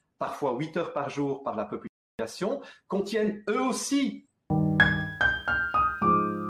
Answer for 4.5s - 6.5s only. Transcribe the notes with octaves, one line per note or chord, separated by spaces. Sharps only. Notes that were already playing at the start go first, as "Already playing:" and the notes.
Already playing: G2 D#3
G#6
G6
F6
D#6
G#2 F3 D6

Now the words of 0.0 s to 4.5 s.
parfois 8 heures par jour par la population contiennent eux aussi